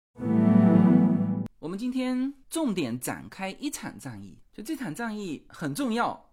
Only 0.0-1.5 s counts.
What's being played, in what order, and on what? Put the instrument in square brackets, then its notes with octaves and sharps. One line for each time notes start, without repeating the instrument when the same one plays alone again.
[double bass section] A2 E3 F#3 G3 A3 B3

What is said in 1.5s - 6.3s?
我们今天重点展开一场战役，就这场战役很重要。